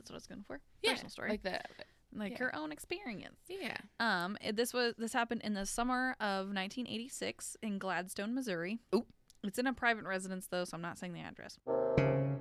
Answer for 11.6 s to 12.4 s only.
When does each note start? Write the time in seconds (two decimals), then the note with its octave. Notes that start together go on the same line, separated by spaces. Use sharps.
11.67 D#2 C3
11.97 C#3